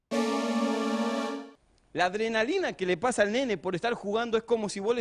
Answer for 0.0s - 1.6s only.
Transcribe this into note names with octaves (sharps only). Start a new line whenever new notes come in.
A3 A#3 C#4 D5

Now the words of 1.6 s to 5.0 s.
La adrenalina que le pasa al nene por estar jugando es como si vos le